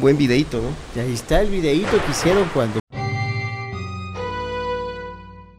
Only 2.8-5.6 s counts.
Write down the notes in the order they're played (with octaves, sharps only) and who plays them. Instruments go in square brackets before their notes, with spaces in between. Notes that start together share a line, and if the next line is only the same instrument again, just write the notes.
[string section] A#1 G4 C7 [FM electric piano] G#2 C#3
[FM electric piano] F#2 F#3 [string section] D#6
[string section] A1 B4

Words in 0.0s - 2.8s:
buen videíto, ¿no? Y ahí está el videíto que hicieron cuando